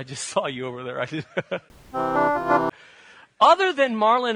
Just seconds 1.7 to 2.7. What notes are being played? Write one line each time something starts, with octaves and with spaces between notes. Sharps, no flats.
C3 E3 C4
D4
C3 E3 F4
D4